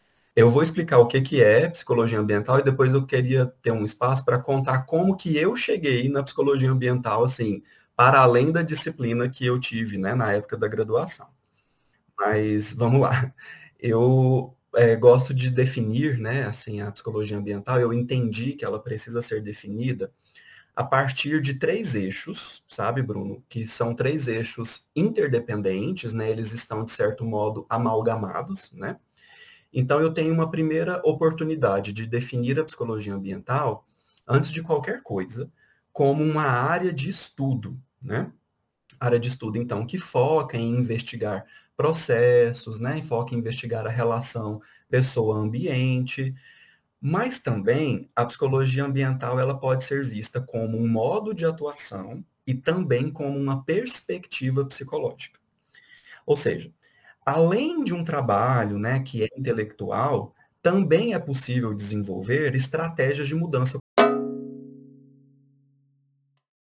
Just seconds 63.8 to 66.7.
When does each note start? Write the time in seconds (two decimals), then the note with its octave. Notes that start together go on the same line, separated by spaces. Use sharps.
63.98 C#3 B3 E5